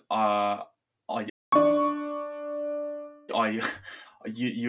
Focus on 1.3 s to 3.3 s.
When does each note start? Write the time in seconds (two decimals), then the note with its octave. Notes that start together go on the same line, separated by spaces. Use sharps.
1.52 D4 C#6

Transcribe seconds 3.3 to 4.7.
I you, you